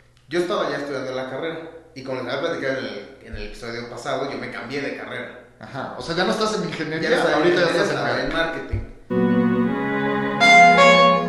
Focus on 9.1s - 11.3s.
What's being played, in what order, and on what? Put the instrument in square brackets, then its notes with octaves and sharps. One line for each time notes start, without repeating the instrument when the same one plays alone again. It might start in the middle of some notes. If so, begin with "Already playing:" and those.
Already playing: [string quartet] A#2 F#3 B3 F#4
C#3 G#3 C#4 G#4 B4
[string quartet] F3 G#3 B3 F4 G#4 [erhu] F5
[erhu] C#5